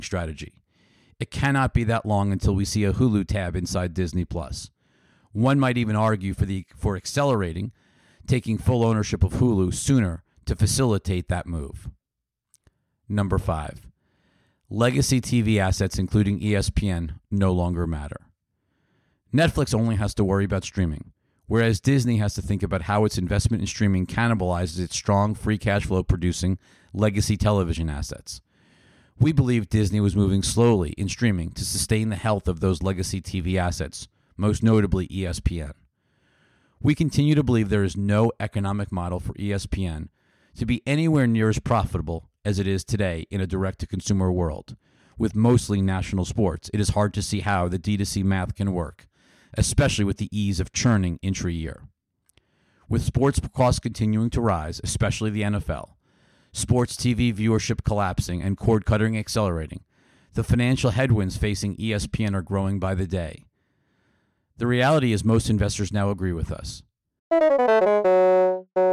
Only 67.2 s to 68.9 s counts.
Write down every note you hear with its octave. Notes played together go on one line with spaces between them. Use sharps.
E4
D#4
C#4
B3
A3
F#3
G#3
F#3
F#3